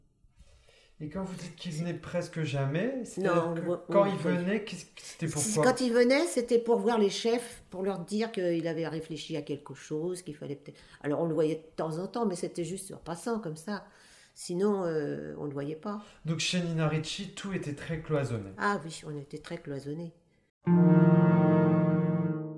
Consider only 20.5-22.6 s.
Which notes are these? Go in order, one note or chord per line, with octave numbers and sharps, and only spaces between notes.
A2 D#3 F3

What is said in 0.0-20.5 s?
Et quand vous dites qu'il venait presque jamais, Non, on- quand on- il venait, qu'est-ce- c'était pourquoi Quand il venait, c'était pour voir les chefs, pour leur dire qu'il avait réfléchi à quelque chose, qu'il fallait peut-être. Alors on le voyait de temps en temps, mais c'était juste sur passant comme ça. Sinon, euh, on ne le voyait pas. Donc chez Nina Ricci, tout était très cloisonné. Ah oui, on était très cloisonnés.